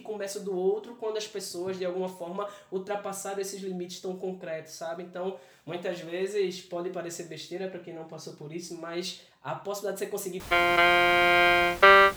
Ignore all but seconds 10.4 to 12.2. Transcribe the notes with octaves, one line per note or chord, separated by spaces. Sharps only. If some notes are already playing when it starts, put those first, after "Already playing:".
F3
F3
G3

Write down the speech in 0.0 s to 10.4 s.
começa do outro, quando as pessoas de alguma forma ultrapassaram esses limites tão concretos, sabe? Então, muitas vezes pode parecer besteira para quem não passou por isso, mas a possibilidade de você conseguir